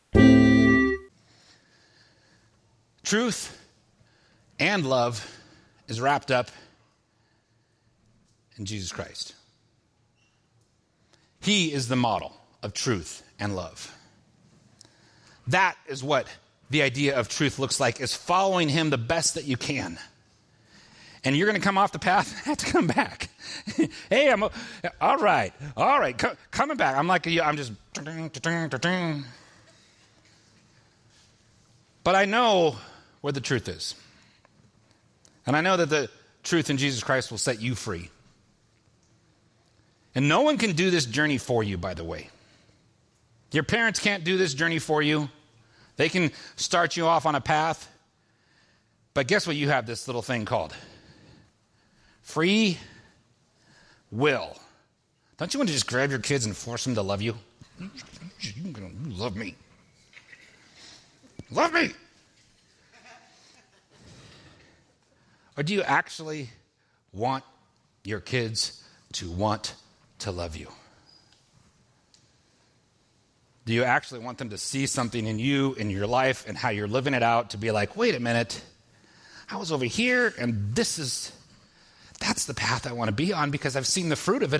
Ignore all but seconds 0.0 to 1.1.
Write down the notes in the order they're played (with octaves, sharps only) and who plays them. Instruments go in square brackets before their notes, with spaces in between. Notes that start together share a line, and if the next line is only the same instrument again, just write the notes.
[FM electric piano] D2 C4 [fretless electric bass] A2 [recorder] G4